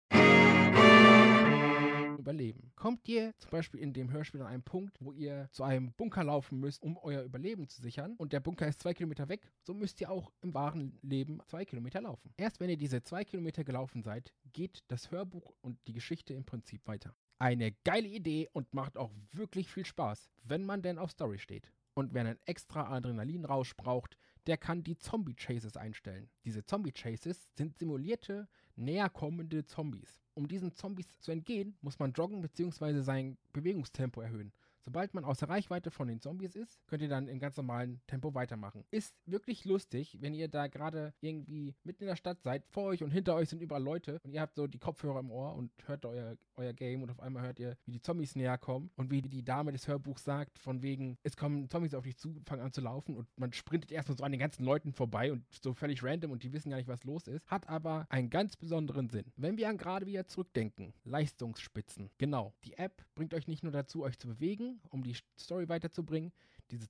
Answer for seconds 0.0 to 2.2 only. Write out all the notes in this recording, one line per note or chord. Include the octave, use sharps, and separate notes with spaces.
G#2 C#3 F#3 A#3 D#4 G#4
B2 G#3 A3 G4 D5
D3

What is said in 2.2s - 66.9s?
überleben. Kommt ihr zum Beispiel in dem Hörspiel an einen Punkt, wo ihr zu einem Bunker laufen müsst, um euer Überleben zu sichern und der Bunker ist zwei Kilometer weg, so müsst ihr auch im wahren Leben zwei Kilometer laufen. Erst wenn ihr diese zwei Kilometer gelaufen seid, geht das Hörbuch und die Geschichte im Prinzip weiter. Eine geile Idee und macht auch wirklich viel Spaß, wenn man denn auf Story steht. Und wer einen extra Adrenalinrausch braucht, der kann die Zombie-Chases einstellen. Diese Zombie-Chases sind simulierte, näherkommende Zombies. Um diesen Zombies zu entgehen, muss man joggen bzw. sein Bewegungstempo erhöhen. Sobald man außer Reichweite von den Zombies ist, könnt ihr dann im ganz normalen Tempo weitermachen. Ist wirklich lustig, wenn ihr da gerade irgendwie mitten in der Stadt seid, vor euch und hinter euch sind überall Leute und ihr habt so die Kopfhörer im Ohr und hört euer, euer Game und auf einmal hört ihr, wie die Zombies näher kommen und wie die Dame des Hörbuchs sagt, von wegen, es kommen Zombies auf dich zu, fangen an zu laufen und man sprintet erstmal so an den ganzen Leuten vorbei und so völlig random und die wissen gar nicht, was los ist, hat aber einen ganz besonderen Sinn. Wenn wir an gerade wieder zurückdenken, Leistungsspitzen, genau, die App bringt euch nicht nur dazu, euch zu bewegen, um die Story weiterzubringen. Diese